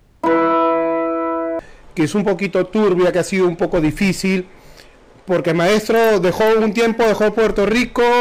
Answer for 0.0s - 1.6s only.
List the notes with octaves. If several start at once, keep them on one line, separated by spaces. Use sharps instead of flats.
E4 B4